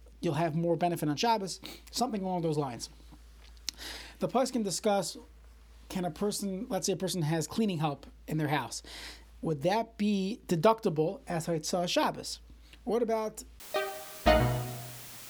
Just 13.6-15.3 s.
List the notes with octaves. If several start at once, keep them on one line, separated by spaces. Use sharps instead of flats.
G4 D#5
A#1 A3 D#4 D#5 F5 F#5
B2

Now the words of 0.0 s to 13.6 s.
you'll have more benefit on Shabbos, something along those lines. The post can discuss: Can a person, let's say, a person has cleaning help in their house, would that be deductible as Haitzah Shabbos? What about